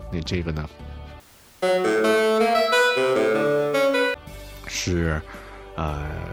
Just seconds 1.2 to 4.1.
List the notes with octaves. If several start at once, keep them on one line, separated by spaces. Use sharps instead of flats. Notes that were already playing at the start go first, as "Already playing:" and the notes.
F#3
A2
A3
A#3
E5
B4
C3
A2
D3
C#4
B4